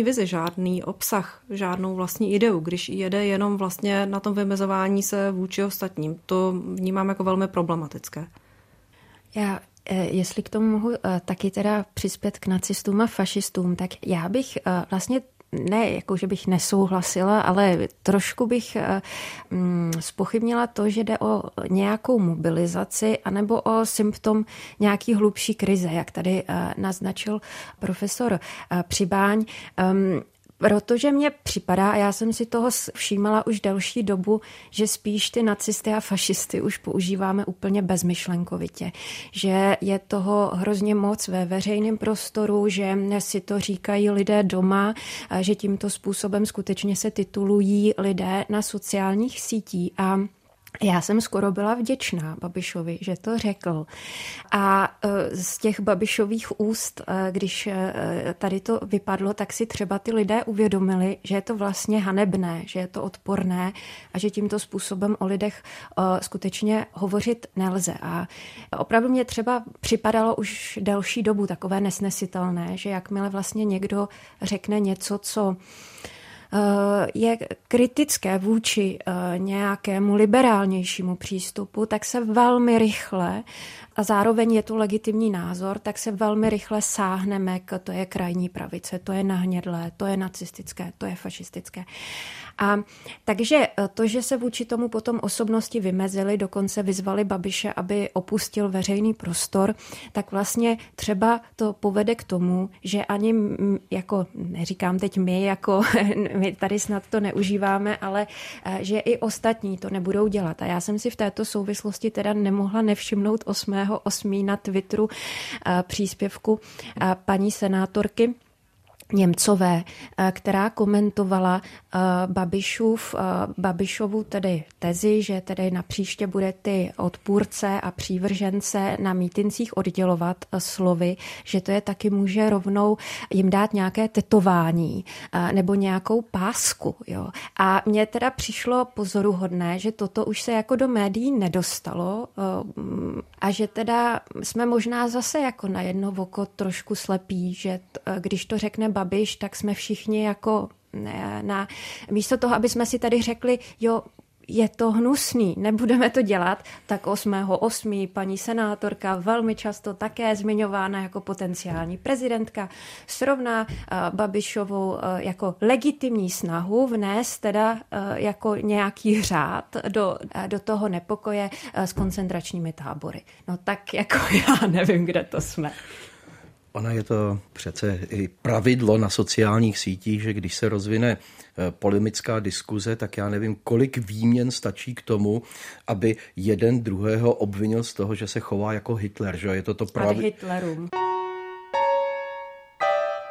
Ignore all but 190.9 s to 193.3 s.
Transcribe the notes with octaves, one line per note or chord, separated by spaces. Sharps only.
F#4 A#5
C#5 A5 A#5
D5 E5 G5 D#6 B6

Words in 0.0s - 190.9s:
vizi, žádný obsah, žádnou vlastní ideu, když jede jenom vlastně na tom vymezování se vůči ostatním. To vnímám jako velmi problematické. Já Eh, jestli k tomu mohu eh, taky teda přispět k nacistům a fašistům, tak já bych eh, vlastně ne, jako že bych nesouhlasila, ale trošku bych mm, spochybnila to, že jde o nějakou mobilizaci anebo o symptom nějaký hlubší krize, jak tady naznačil profesor Přibáň. Protože mně připadá, a já jsem si toho všímala už delší dobu, že spíš ty nacisty a fašisty už používáme úplně bezmyšlenkovitě. Že je toho hrozně moc ve veřejném prostoru, že si to říkají lidé doma, že tímto způsobem skutečně se titulují lidé na sociálních sítích a já jsem skoro byla vděčná Babišovi, že to řekl. A e, z těch Babišových úst, e, když e, tady to vypadlo, tak si třeba ty lidé uvědomili, že je to vlastně hanebné, že je to odporné a že tímto způsobem o lidech skutečně hovořit nelze. A opravdu mě třeba připadalo už delší dobu takové nesnesitelné, že jakmile vlastně někdo řekne něco, co je kritické vůči eh, nějakému liberálnějšímu přístupu, tak se velmi rychle a zároveň je to legitimní názor, tak se velmi rychle sáhneme k to je krajní pravice, to je nahnědlé, to je nacistické, to je fašistické. A takže eh, to, že se vůči tomu potom osobnosti vymezili, dokonce vyzvali Babiše, aby opustil veřejný prostor, tak vlastně třeba to povede k tomu, že ani, jako neříkám teď my, jako my tady snad to neužíváme, ale eh, že i ostatní to nebudou dělat. A já jsem si v této souvislosti teda nemohla nevšimnout 8.8. na Twitteru eh, příspěvku paní senátorky, Němcové, eh, která komentovala eh, Babišův, eh, Babišovu tedy tezi, že tedy na příště bude ty odpůrce a přívržence na mítincích oddělovat slovy, že to je taky může rovnou jim dát nějaké tetování nebo nějakou pásku. Jo. A mně teda přišlo pozoruhodné, že toto už se jako do médií nedostalo a že teda jsme možná zase jako na jedno oko trošku slepí, že když to řekne Babiš, tak jsme všichni jako na, místo toho, aby jsme si tady řekli, jo, je to hnusný, nebudeme to dělat, tak 8.8. paní senátorka velmi často také zmiňována jako potenciální prezidentka srovná uh, Babišovou uh, jako legitimní snahu vnést teda uh, jako nějaký řád do, do toho nepokoje s koncentračními tábory. No tak jako já nevím, kde to jsme. Ona je to přece i pravidlo na sociálních sítích, že když se rozvine eh, polemická diskuze, tak já nevím, kolik výměn stačí k tomu, aby jeden druhého obvinil z toho, že se chová jako Hitler. Že je to to pravi... Ad Hitlerum.